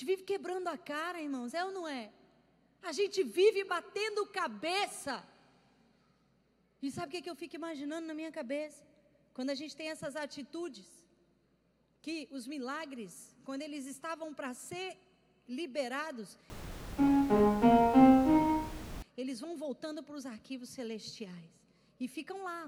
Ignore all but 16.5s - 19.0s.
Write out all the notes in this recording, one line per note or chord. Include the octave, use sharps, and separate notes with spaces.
C#4
G#3
A#3
C4
D#4